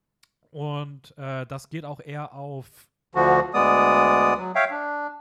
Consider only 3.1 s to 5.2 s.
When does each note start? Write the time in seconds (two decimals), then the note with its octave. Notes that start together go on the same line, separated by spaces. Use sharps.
3.15 D2 D3 F3 F#4
3.54 D2 G#3 B3 D5 D#6
4.38 F#3
4.55 C#5 E5 F5 G5
4.71 D4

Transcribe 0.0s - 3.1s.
und äh, das geht auch eher auf